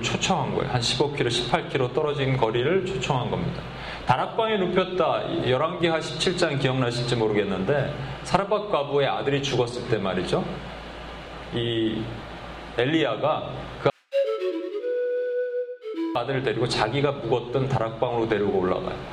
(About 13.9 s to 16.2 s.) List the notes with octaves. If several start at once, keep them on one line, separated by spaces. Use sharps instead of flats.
C#5
A4
F#4
E4
F#4
G#4
B4
A4
E4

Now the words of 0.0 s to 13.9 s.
초청한 거예요. 한 15km, 18km 떨어진 거리를 초청한 겁니다. 다락방에 눕혔다. 열왕기하 17장 기억나실지 모르겠는데 사르밧 과부의 아들이 죽었을 때 말이죠. 이 엘리야가 그